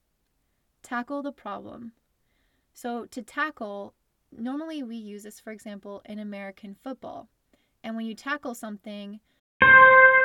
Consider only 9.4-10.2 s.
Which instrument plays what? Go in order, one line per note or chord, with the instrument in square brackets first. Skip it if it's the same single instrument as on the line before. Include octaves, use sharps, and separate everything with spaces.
[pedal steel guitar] C5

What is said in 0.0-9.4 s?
Tackle the problem. So, to tackle, normally we use this, for example, in American football. And when you tackle something,